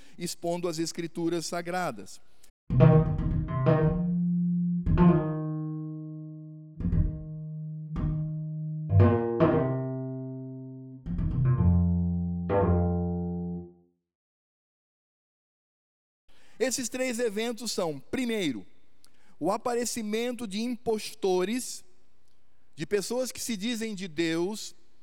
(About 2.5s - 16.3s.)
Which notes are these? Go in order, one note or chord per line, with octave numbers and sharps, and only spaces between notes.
C3
D#3
D#3
D#3
D#3
D#3
C3
D#3
F3
D#3
F3
D#3
F3
D#3
D#3
G2
A#2
D#3
C3
F3
D#3
C3
A#2
F2
G2
F2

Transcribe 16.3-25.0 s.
Esses três eventos são, primeiro, o aparecimento de impostores, de pessoas que se dizem de Deus,